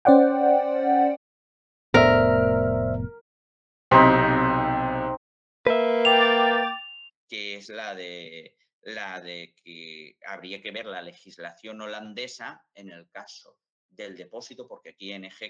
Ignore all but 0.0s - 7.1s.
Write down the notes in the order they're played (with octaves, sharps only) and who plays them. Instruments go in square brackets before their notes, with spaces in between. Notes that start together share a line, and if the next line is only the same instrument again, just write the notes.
[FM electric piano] C#4 C5 D5 F#5 G5
[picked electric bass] F1 A2 B3 [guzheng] A#4 [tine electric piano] C5 D5 E5
[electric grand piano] B1 C3 B6 [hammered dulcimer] C4 D#4
[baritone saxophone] A#3 [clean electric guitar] B4 E5
[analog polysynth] G5 D6 A6 [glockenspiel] F7